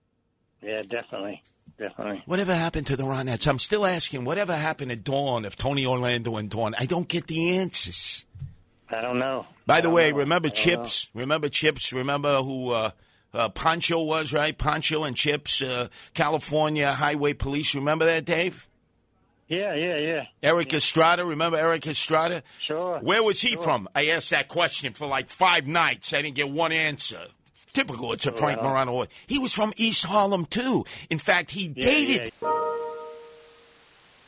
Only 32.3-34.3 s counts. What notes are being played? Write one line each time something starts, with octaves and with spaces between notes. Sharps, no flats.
A#4 D#5